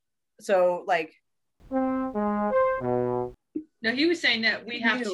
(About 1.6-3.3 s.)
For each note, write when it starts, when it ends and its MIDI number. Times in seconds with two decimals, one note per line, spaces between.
1.71 2.07 60
2.15 2.50 56
2.51 2.77 72
2.80 3.24 47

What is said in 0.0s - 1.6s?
So, like,